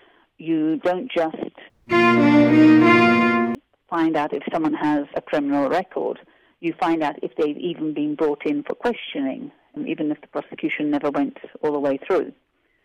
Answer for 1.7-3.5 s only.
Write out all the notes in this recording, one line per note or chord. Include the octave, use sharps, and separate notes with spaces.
B2 A#3 F4
D4
D#4
F4